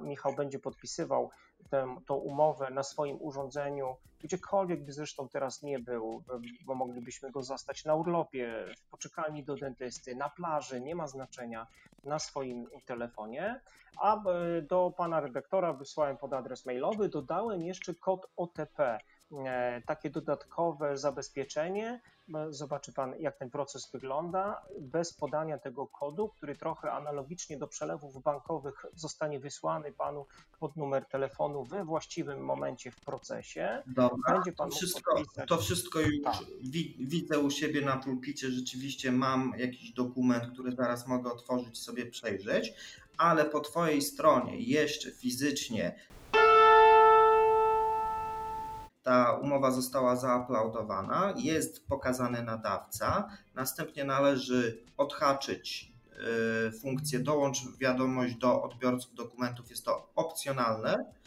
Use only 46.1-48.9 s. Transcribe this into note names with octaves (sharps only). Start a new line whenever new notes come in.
A4 F5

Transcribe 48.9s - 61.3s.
ta umowa została zaaplaudowana, jest pokazany nadawca, następnie należy odhaczyć y, funkcję dołącz wiadomość do odbiorców dokumentów, jest to opcjonalne.